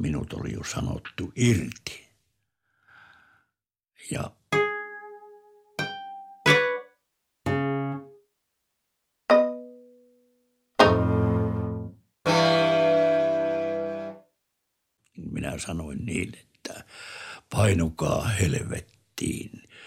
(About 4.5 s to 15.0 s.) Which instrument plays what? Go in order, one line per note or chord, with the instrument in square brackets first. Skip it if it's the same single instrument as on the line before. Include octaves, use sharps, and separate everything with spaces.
[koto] G#4
G5
B4 C#5 D5 F#5
[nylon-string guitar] C#3
[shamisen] B3 D#5
[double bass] F2 A2 [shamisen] A3 D#4 C5
[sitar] G2 E3